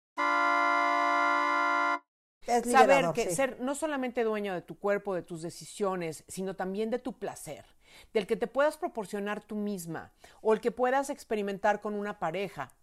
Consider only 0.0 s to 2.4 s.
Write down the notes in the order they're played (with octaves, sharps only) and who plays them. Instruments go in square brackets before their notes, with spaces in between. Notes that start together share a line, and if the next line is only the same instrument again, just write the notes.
[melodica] D4 F4 F5 B5